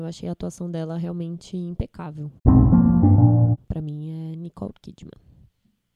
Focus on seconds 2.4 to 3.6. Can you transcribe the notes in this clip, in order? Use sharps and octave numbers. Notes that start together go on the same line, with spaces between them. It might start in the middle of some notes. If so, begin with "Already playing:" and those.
F1 B1 G#2 C4
F3 A#3
G2 D4
A#2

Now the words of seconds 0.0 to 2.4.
Eu achei a atuação dela realmente impecável.